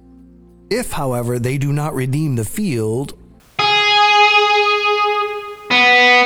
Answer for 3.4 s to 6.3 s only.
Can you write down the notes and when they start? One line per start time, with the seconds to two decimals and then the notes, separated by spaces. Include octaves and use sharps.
3.59 G#4
5.71 B3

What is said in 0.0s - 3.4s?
If, however, they do not redeem the field,